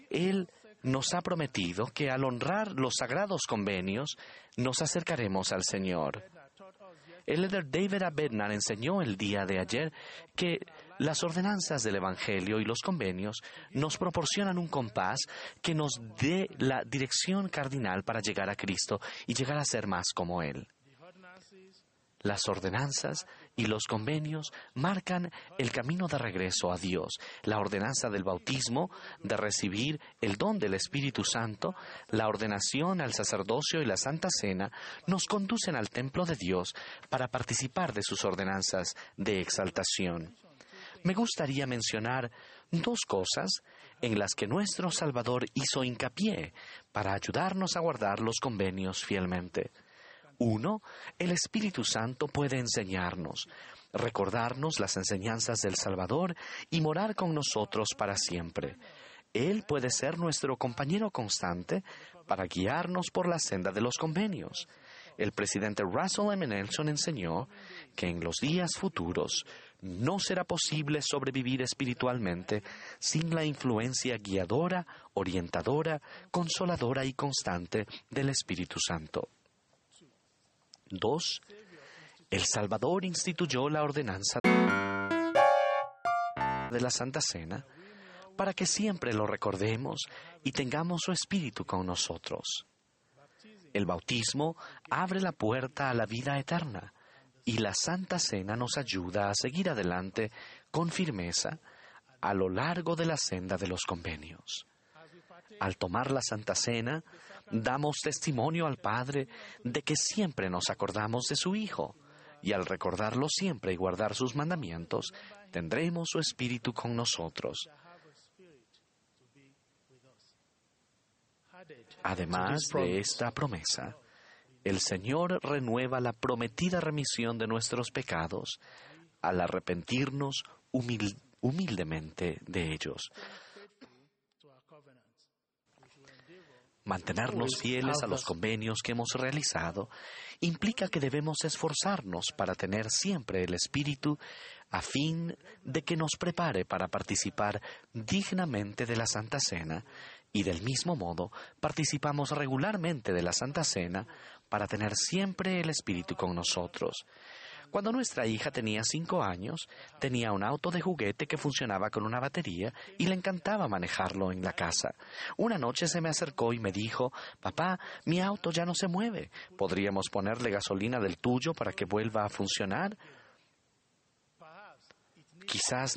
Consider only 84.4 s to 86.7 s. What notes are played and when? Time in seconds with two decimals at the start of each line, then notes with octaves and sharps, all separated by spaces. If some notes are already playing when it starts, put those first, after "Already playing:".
84.44 F#3 A3 B3 C7 C#7
84.67 G2 F6
85.11 E4
85.35 C#5 D5 F5 G5 G#5 C#6
86.05 F5 D6
86.37 C2 A5